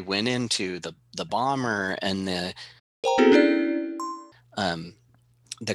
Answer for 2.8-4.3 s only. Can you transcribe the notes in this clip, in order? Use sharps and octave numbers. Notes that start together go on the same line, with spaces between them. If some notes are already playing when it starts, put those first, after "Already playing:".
A#4 C5 G5 A#5
B3 C4 E4 F#4 G#4 A4
C#4 D4 E4 D5
C6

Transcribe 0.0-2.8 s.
went into the the bomber and the